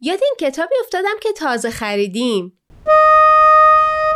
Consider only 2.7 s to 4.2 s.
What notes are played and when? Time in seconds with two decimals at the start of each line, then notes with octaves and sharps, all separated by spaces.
2.88 D#5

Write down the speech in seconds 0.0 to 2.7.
یاد این کتابی افتادم که تازه خریدیم.